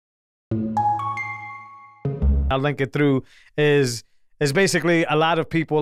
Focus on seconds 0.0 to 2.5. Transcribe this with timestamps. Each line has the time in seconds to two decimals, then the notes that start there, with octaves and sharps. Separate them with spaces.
0.51 A2
0.77 G#5
0.99 C#6
1.17 C7
2.05 C#3
2.22 C#2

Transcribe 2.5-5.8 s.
I'll link it through, is is basically a lot of people